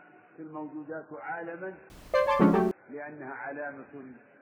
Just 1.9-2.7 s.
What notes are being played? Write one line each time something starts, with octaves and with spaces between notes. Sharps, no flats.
C5 D5 C7
C#5 A5 C6 D6
D3 F3 G#3 A3 C#4 D4
F#3 A3 G4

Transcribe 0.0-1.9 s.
في الموجودات عالما